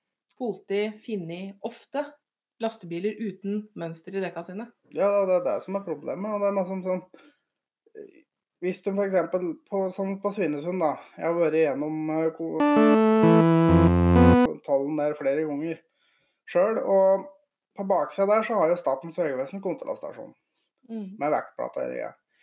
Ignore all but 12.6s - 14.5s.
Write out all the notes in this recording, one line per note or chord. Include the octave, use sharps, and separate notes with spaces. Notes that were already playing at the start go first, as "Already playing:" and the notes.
Already playing: D4
A3
E3
F2
B3